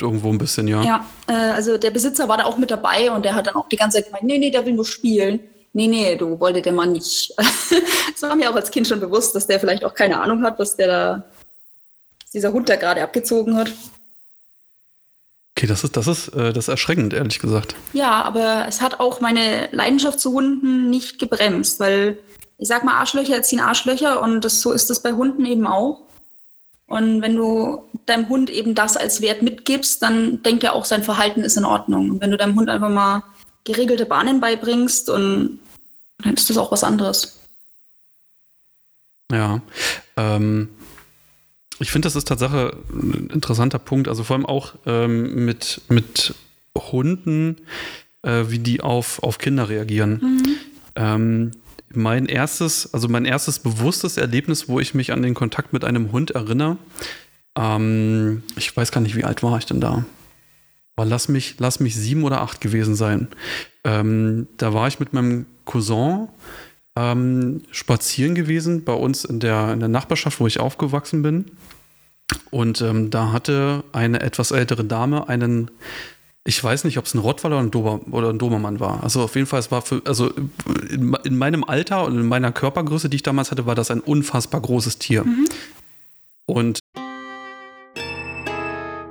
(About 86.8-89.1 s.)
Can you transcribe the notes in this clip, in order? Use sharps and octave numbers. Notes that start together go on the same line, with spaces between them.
C4 G4
E2 C3 A#4 G#5 A5 E7
E4 G#4 A4 D#5 G#5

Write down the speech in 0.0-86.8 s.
irgendwo ein bisschen, ja. Ja, äh, also der Besitzer war da auch mit dabei und der hat dann auch die ganze Zeit gemeint, nee, nee, der will nur spielen. Nee, nee, du wollte der Mann nicht. das war mir auch als Kind schon bewusst, dass der vielleicht auch keine Ahnung hat, was der da, was dieser Hund da gerade abgezogen hat. Okay, das ist, das ist, äh, das ist erschreckend, ehrlich gesagt. Ja, aber es hat auch meine Leidenschaft zu Hunden nicht gebremst, weil ich sag mal, Arschlöcher erziehen Arschlöcher und das, so ist das bei Hunden eben auch. Und wenn du deinem Hund eben das als Wert mitgibst, dann denkt er auch, sein Verhalten ist in Ordnung. Und wenn du deinem Hund einfach mal geregelte Bahnen beibringst und dann ist das auch was anderes. Ja. Ähm, ich finde, das ist tatsächlich ein interessanter Punkt. Also vor allem auch ähm, mit, mit Hunden, äh, wie die auf, auf Kinder reagieren. Mhm. Ähm, mein erstes, also mein erstes bewusstes Erlebnis, wo ich mich an den Kontakt mit einem Hund erinnere, ähm, ich weiß gar nicht, wie alt war ich denn da? Boah, lass mich, lass mich sieben oder acht gewesen sein. Ähm, da war ich mit meinem Cousin ähm, spazieren gewesen bei uns in der, in der Nachbarschaft, wo ich aufgewachsen bin. Und ähm, da hatte eine etwas ältere Dame einen ich weiß nicht, ob es ein Rottweiler oder ein, Dober, oder ein Dobermann war. Also auf jeden Fall, es war für, also in, in, meinem Alter und in meiner Körpergröße, die ich damals hatte, war das ein unfassbar großes Tier. Mhm. Und